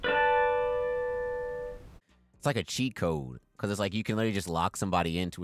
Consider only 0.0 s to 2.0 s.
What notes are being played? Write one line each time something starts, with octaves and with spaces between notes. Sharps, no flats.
B4 D5 A5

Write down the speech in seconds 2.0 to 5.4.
it's like a cheat code because it's like you can literally just lock somebody into